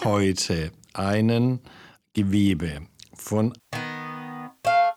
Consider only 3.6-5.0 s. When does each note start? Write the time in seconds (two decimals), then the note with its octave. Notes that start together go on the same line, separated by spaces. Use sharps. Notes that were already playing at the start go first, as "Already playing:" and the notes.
3.73 D#3 B3
4.65 A3 F5